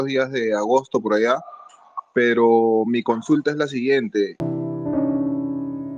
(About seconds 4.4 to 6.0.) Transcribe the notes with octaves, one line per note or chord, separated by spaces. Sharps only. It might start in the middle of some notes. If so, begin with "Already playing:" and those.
Already playing: C3 E3 D4 E4
D4
C#4 D#4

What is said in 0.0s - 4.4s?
días de agosto por allá, pero mi consulta es la siguiente.